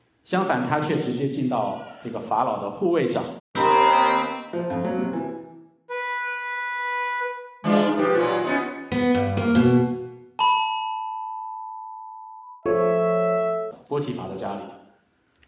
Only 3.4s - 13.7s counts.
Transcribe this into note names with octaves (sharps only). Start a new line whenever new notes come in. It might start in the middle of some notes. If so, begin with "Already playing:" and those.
D#2 C4 D#4 C5 B5
F3
F2
F#3
C3
E3
B4
E3 G#3 D4 F4
D#4
F3 G4 B4
A#2 E3 F#3 F4
B3 C#4 D#4
B3
G2
A#3
B2
A5 B5
F3 A4 C#5 E5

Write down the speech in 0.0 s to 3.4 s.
相反，他却直接进到这个法老的护卫长